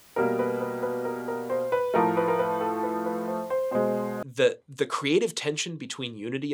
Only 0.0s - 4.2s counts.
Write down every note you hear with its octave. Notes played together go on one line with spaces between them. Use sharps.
B2 G3 A#3 A#4
B4
B4
B4
A#4
A#4
C5
B4
A2 F3 A3 A#4
B4
A#4
B4
A4
B4
B4
C5
C5
B2 G#3 C5